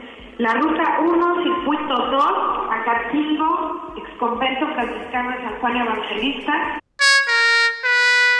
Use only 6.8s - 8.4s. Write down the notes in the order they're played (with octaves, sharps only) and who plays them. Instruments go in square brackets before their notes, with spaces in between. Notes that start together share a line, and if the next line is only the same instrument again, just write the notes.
[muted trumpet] C#5
A#4
B4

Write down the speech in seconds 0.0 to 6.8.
La ruta 1, circuito 2, Acatingo, ex convento franciscano de San Juan Evangelista,